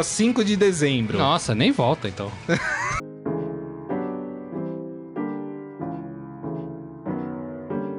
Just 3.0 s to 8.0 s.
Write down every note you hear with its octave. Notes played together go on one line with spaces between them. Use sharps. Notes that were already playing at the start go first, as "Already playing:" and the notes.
Already playing: D#3 G#3 C4 D#4
D2 C#3 E3 G#3
F#3 B3 D4 G4
E3 G3 C4
D3 G3 A#3 D4 G4
C#2 C#3 E3
D2 C#3 E3
F#2 D#3 F#3 B3
D3 G3 A#3 C#4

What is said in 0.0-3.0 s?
5 de dezembro. Nossa, nem volta então.